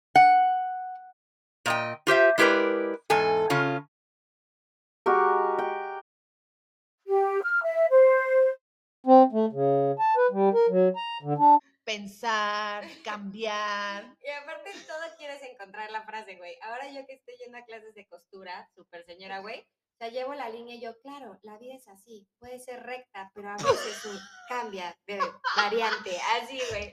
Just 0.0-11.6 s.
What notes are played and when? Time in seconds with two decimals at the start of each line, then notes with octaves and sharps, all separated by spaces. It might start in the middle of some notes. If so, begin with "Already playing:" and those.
0.16 F#5
1.66 A#2 D#5 G5
2.07 F4 G4 C5 E5
2.38 G#3 E4 G4 A#4 B4 D5
3.10 E2 G#2 A4 G#5
3.50 C#3 C#4 F4
5.06 G#3 F#4 G4 A#4
5.59 G5
7.08 G4
7.43 F6
7.63 E5
7.91 C5
9.06 C4
9.32 A3
9.52 C#3
9.99 A5
10.17 B4
10.31 G3
10.54 A#4
10.69 F#3
10.96 A#5
11.22 D3
11.38 D4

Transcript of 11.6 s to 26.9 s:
pensar, cambiar. Y aparte, en todo quieres encontrar la frase, güey. Ahora yo que estoy yendo a clases de costura, súper señora, güey. Sea, llevo la línea y yo, claro, la vida es así, puede ser recta, pero a veces cambia de variante, así, güey.